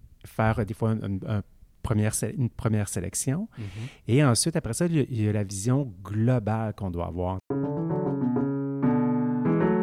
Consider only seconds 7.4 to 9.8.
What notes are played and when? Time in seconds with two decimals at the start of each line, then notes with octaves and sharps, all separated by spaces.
7.50 C#3
7.63 D3
7.77 E3
7.89 D3 F#3
8.06 C#3
8.21 B2
8.36 C#3
8.83 B2 D3
9.45 E3 G#3
9.60 F#3 A3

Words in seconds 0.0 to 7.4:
faire des fois une- un première, une première sélection. Et ensuite, après ça, il y a, la vision globale qu'on doit avoir.